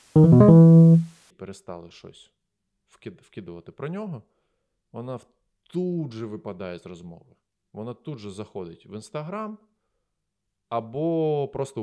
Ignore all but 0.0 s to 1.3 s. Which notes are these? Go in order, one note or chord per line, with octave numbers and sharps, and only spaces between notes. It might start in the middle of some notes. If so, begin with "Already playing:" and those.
D#3
E3
B2
G#3
E3